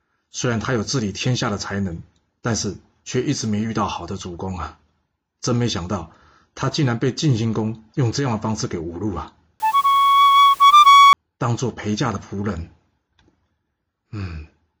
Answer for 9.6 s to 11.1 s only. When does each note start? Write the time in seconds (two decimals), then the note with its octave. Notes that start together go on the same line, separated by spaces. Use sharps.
9.62 A5
9.73 C#6
9.84 C#6
10.60 C#6
10.72 D6
10.85 C#6